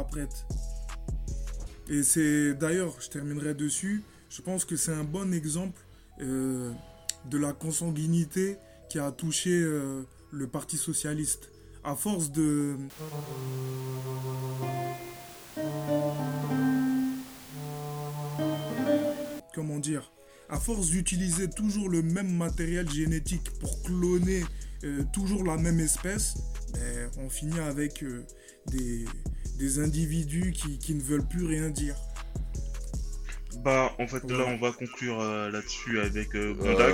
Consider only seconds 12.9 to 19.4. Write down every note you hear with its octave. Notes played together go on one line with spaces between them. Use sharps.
D#3
D3
C3
F4
D3 D#4
D4
C4
A#3
C4
D3
D#4
A#3
C4
D4